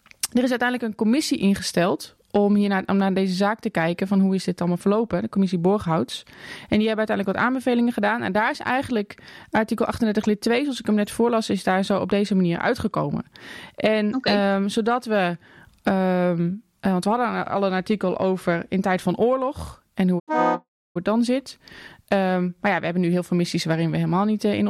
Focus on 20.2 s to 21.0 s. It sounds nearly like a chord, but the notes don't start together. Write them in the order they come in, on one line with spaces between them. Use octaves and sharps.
D#4 B3 F3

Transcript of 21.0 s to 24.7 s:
het dan zit. Ehm, maar ja, we hebben nu heel veel missies waarin we helemaal niet eh, in